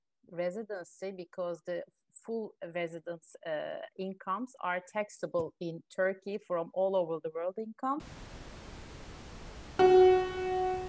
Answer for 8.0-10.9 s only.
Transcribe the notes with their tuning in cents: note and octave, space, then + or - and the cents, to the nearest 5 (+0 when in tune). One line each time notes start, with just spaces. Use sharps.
F#4 +0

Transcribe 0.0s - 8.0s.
residency, because the full residence uh, incomes are taxable in Turkey from all over the world income.